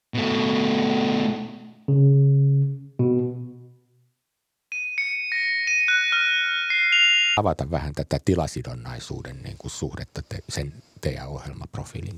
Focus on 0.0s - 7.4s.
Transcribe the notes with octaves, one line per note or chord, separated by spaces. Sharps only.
B2 A3
C#3
B2
D#7
C#7
A#6
D#7
F#6
F6
C7
F7